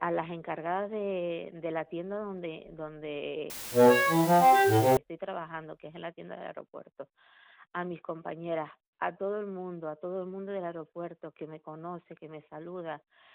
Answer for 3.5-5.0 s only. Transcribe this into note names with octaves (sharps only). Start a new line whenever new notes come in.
B2
C#5
E3
F3
C4
G4
A2
C3